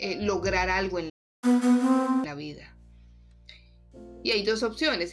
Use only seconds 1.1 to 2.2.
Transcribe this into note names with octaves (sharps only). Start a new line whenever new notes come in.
B3
B3
C4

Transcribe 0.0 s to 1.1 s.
eh, lograr algo en